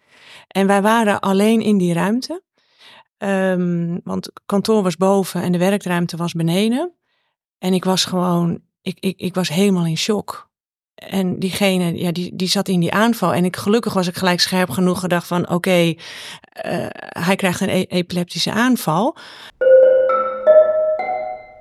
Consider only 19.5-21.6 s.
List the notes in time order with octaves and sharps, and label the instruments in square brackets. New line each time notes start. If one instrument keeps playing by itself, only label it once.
[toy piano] C5
C#5
E6
D#5
F#5